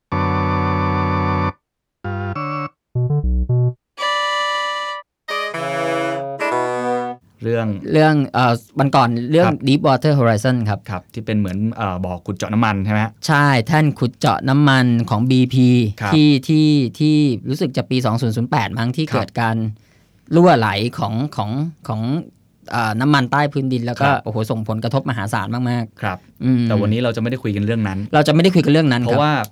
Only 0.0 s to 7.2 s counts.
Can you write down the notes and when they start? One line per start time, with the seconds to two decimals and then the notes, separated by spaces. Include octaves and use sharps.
0.12 F#2 D3 B3 C#5 A5 D6
2.04 G2 F4
2.36 D3 C#5 E6
2.95 B2
3.10 D3
3.23 B1
3.49 B2
3.98 D5 B5
5.28 G#3 D5 D#5
5.52 C#3 E3
6.38 G#3 A3 D4 E4
6.50 B2
6.75 B3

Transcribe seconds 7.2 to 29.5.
เรื่องเรื่องเอ่อวันก่อนเรื่อคงรับ Deepwater Horizon ครับครับ ที่เป็นเหมือนอาบอกขุดเจาะน้ำมันใช่ไหมฮะใช่แท่นขุดเจาะน้ำมันของ BP ครับที่ที่ที่รู้สึกจะปี 2008 มั้งที่ครับเกิดการ รั่วไหลของของของเอ่อน้ำมันใต้พื้นดินแล้วก็ครับโอ้โหส่งผลกระทบมหาศาลมากครับๆอืมแต่วันนี้เราจะไม่ได้คุยกันเรื่องนั้น เราจะไม่ได้คุยกันเรื่องนั้นครัราะว่า